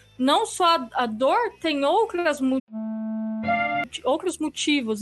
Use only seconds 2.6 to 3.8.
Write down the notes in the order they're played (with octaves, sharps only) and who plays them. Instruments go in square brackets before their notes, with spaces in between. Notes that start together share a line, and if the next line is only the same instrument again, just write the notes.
[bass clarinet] A3
[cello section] D4 F5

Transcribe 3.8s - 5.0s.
outros motivos.